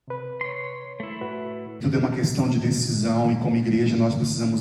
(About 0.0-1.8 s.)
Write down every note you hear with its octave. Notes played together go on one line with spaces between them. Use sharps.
C3 B4
C#5 C6
A3 E4
A2 F#4 B4